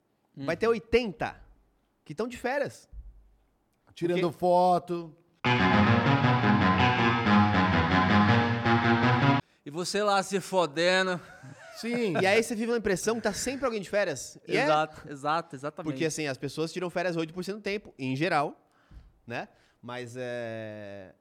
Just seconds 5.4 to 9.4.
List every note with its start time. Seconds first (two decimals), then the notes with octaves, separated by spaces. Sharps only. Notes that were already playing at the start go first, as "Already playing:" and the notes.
5.46 B2
5.60 F#2
5.73 G#2
5.87 A#2
6.06 C#3
6.24 B2
6.43 G#2
6.61 F#2
6.80 B2
6.98 A#2
7.26 G#2
7.54 F#2
7.73 E2
7.91 F#2
8.10 G#2
8.29 A#2
8.66 A#2
8.84 A#2
9.03 B2
9.22 C#3